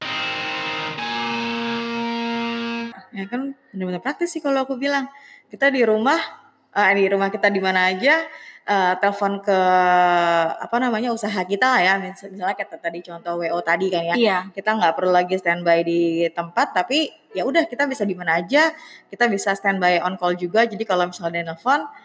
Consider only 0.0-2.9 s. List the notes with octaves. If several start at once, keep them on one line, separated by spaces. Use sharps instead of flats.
D#3 C4
A#3 G#5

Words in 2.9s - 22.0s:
Ya kan benar-benar praktis sih kalau aku bilang. Kita di rumah, eh, di rumah kita di mana aja, eh, telepon ke apa namanya usaha kita lah ya. Mis- Misalnya kita tadi contoh WO tadi kan ya. iya. Kita nggak perlu lagi standby di tempat, tapi ya udah kita bisa di mana aja. Kita bisa standby on call juga. Jadi kalau misalnya dia nelfon